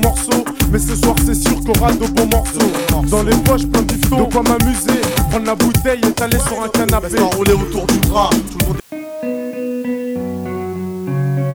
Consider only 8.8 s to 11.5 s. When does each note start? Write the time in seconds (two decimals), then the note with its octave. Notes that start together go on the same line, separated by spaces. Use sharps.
8.92 D#4
9.23 B3
9.53 B3
9.85 B3
10.16 F#2
10.46 F#3
10.76 F#3
11.07 C#3
11.37 C#4